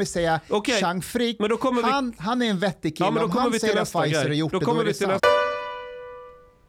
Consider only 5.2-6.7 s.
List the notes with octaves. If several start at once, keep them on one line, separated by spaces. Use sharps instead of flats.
B4 D5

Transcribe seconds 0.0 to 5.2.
säga Okej, Chang Frick, men då kommer vi- han, han är en vettig kille. Ja, men då om kommer han vi till säger att nästa Pfizer har grej. gjort Då det, kommer är vi det till sant.